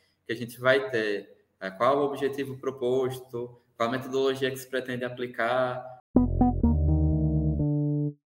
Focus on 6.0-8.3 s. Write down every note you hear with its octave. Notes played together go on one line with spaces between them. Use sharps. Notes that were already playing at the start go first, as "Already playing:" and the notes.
F1 B3
B3
D#2 D3 A#3
D#3
D2
D3